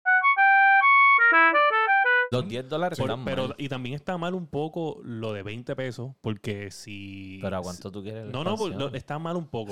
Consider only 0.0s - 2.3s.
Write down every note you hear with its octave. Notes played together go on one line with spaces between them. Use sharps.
F#5
C#6
G5
C#6
A#4
E4
D5
A4
G5
B4